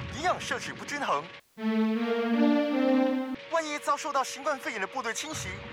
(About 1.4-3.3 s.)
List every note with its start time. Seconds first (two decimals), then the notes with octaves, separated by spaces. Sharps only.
1.56 A3
1.94 A#3
2.31 D4
2.70 C4